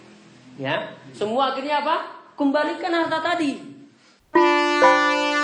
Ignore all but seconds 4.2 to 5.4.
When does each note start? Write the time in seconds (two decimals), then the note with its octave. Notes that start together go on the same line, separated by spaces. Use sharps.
4.35 D4 F4
4.82 C5 G5 B5